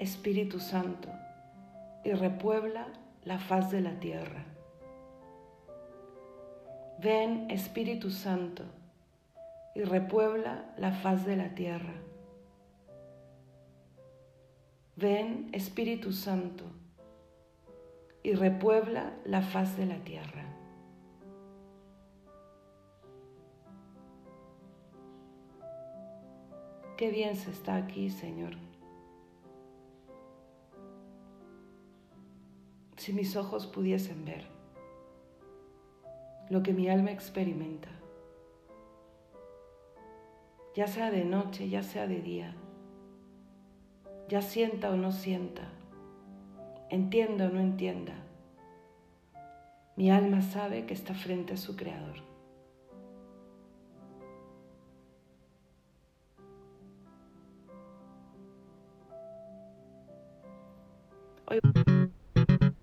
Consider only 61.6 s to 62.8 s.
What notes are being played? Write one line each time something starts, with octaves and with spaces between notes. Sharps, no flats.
A2 C#3
B2 E3
C#3 F#3
B2 E3
C#3 F#3
C#3 F#3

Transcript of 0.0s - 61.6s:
Espíritu Santo y repuebla la faz de la tierra. Ven Espíritu Santo y repuebla la faz de la tierra. Ven Espíritu Santo y repuebla la faz de la tierra. Qué bien se está aquí, Señor. Si mis ojos pudiesen ver lo que mi alma experimenta, ya sea de noche, ya sea de día, ya sienta o no sienta, entienda o no entienda, mi alma sabe que está frente a su Creador. Hoy